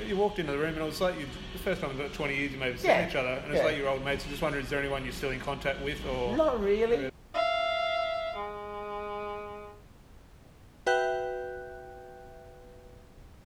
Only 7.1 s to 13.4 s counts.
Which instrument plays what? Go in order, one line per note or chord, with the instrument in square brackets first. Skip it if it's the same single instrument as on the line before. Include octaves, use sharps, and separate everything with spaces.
[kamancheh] E5 F5
G#3
[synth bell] F#4 B4 E5 G5 F#6 G6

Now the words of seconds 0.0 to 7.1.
room. You walked into the room, and it was like you, the first time in about twenty years you may have seen Yeah. each other, and it's Yeah. like your old mates. I'm just wondering, is there anyone you're still in contact with, or Not really, Really?